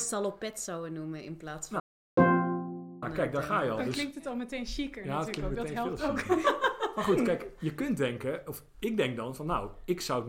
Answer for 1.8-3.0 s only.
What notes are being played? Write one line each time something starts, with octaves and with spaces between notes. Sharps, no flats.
F3 C4 F4 C5